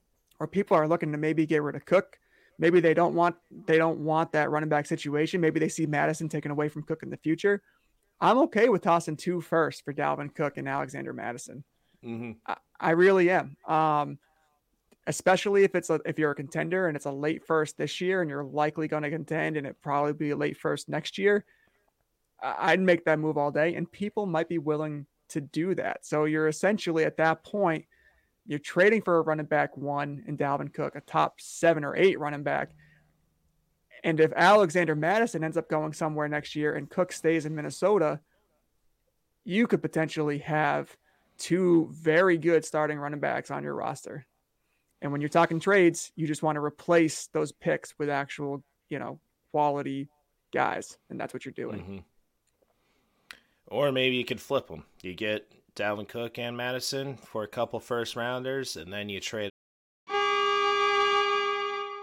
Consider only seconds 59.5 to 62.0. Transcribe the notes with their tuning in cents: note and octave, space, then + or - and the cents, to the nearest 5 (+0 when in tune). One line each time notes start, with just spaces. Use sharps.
G#4 -40 D6 -25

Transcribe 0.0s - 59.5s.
or people are looking to maybe get rid of Cook, maybe they don't want they don't want that running back situation. Maybe they see Mattison taken away from Cook in the future. I'm okay with tossing two first for Dalvin Cook and Alexander Mattison. Mm-hmm. I, I, really am. Um, especially if it's a, if you're a contender and it's a late first this year and you're likely going to contend and it probably be a late first next year. I'd make that move all day, and people might be willing to do that. So you're essentially at that point you're trading for a running back one in Dalvin Cook, a top seven or eight running back. And if Alexander Mattison ends up going somewhere next year and Cook stays in Minnesota, you could potentially have two very good starting running backs on your roster. And when you're talking trades, you just want to replace those picks with actual, you know, quality guys. And that's what you're doing. Mm-hmm. Or maybe you could flip them. You get Dalvin Cook and Mattison for a couple first rounders, and then you trade